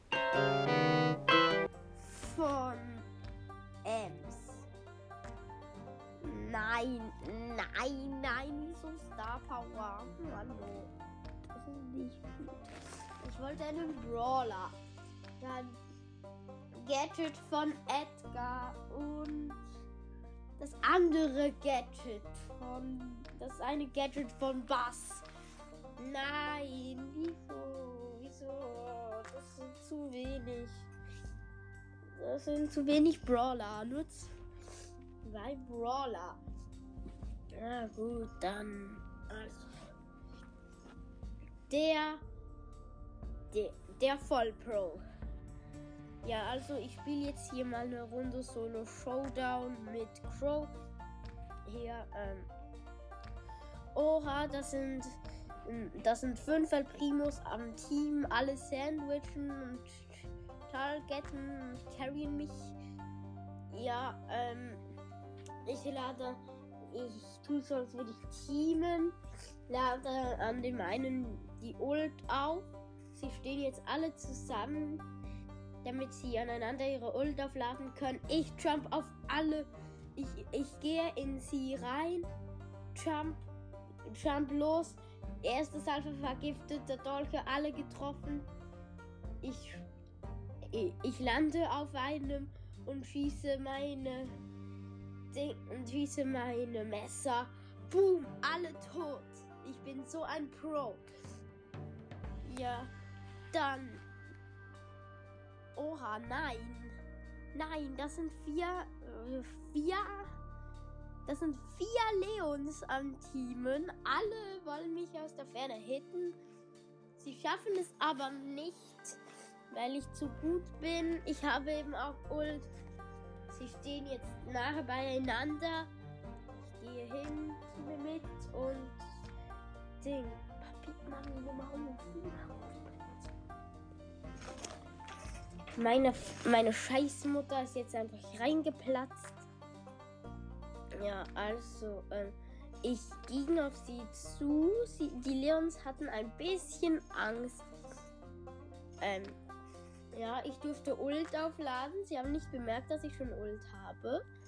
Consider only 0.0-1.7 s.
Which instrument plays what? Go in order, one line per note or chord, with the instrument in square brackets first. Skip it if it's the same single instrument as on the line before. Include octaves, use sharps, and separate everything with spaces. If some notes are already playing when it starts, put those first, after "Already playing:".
[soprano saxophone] C#4 [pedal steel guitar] C5 A#5 [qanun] C#5 E5
[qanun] C#3 G3 A5 [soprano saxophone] F5
[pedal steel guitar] D#3 [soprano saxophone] B3
[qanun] E3 D5 [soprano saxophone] B4 [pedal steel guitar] C5 E5
[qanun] G3 [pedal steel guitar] G4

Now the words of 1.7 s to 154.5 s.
von Ems. Nein, nein, nein, wieso Star Power? Hallo nicht gut. Ich wollte einen Brawler. Dann Gadget von Edgar und das andere Gadget von. Das eine Gadget von Bass. Nein, wieso? Wieso? Das sind zu wenig. Das sind zu wenig Brawler. Nur zwei Brawler. Na gut, dann. Also der, der, der Vollpro. Ja, also ich spiele jetzt hier mal eine Runde Solo Showdown mit Crow. Hier, ähm. Oha, das sind. Ähm, das sind fünf El Primos am Team, alle sandwichen und targeten und carryen mich. Ja, ähm. Ich lade ich tue so, als würde ich teamen. Lade an dem einen die Ult auf. Sie stehen jetzt alle zusammen. damit sie aneinander ihre Ult aufladen können. Ich jump auf alle. Ich, ich gehe in sie rein. Jump. Jump los. Erstes Alpha vergiftet, der Dolche alle getroffen. Ich, ich lande auf einem und schieße meine Ding und schieße meine Messer. Boom, alle tot. Ich bin so ein Pro. Ja, dann. Oha, nein. Nein, das sind vier. Äh, vier. Das sind vier Leons am Teamen. Alle wollen mich aus der Ferne hitten. Sie schaffen es aber nicht, weil ich zu gut bin. Ich habe eben auch Ult. Sie stehen jetzt nahe beieinander. Ich gehe hin mit und Ding. Papi, Mami, Mama, meine, meine Scheißmutter ist jetzt einfach reingeplatzt. Ja, also, ähm, ich ging auf sie zu. Sie, die Leons hatten ein bisschen Angst. Ähm, ja, ich durfte Ult aufladen. Sie haben nicht bemerkt, dass ich schon Ult habe.